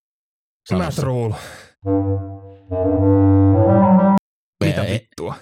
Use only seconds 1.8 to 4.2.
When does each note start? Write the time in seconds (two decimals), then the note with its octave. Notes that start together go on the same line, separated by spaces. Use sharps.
1.85 G2
2.70 F#2
2.84 G2
2.98 G2
3.53 A2
3.67 G3
3.82 F#3
3.97 G3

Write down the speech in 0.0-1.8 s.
Matt Rule.